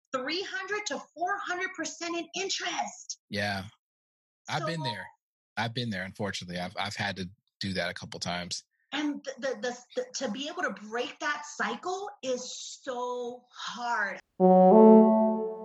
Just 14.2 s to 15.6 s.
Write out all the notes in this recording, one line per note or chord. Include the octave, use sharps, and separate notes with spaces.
F#3
A3